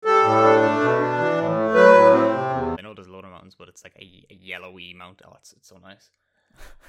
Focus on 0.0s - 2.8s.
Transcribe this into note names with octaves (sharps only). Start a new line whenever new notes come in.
G3 A4
A2
D4
A3
B2
D4
E3
A2
A3
F#3 B4
A2
C4
C3
E2